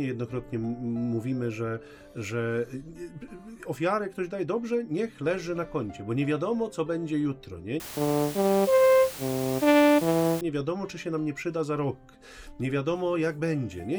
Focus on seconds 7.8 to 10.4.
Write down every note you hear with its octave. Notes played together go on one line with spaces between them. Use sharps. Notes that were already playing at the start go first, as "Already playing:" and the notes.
D3
G3
C5
C3
D4
E3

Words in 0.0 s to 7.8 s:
Niejednokrotnie mówimy, że, że ofiarę ktoś daje dobrze, niech leży na koncie, bo nie wiadomo, co będzie jutro, nie?